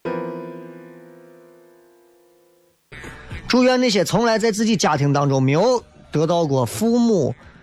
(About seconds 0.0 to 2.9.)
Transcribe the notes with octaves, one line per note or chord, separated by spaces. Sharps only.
E3 F3 B3 C4 A#4 B4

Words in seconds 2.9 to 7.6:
祝愿那些从来在自己家庭当中没有得到过父母